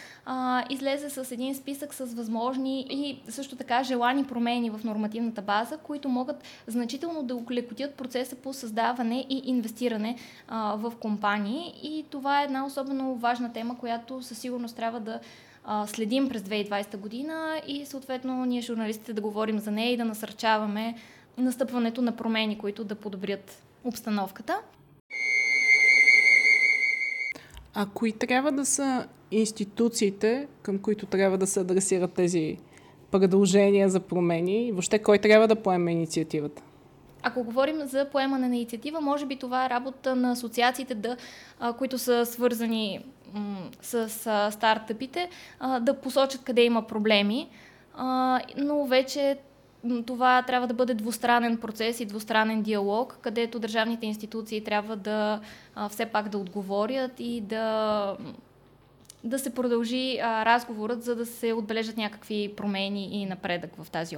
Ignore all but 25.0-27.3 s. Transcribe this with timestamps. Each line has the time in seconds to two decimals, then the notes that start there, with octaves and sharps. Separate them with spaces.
25.15 C7 C#7